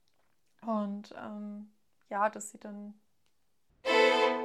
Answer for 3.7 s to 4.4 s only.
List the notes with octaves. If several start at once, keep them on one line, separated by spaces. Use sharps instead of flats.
B3 E4 A4 C5